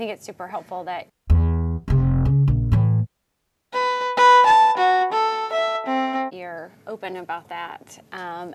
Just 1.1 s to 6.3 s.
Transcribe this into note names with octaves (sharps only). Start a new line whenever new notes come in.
E2
F1 C3
C#3
A#1
A2 E3
B4
B4
A5
F#4
A4
E5
C4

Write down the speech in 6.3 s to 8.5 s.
you're open about that um,